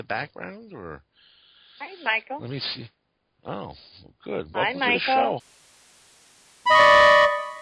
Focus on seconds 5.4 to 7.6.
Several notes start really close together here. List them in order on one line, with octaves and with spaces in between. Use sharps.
B5 D#5 C#6 D5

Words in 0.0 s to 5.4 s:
the background, or Hi, Michael. let me see? Oh, good. Hi, Welcome to the Michael.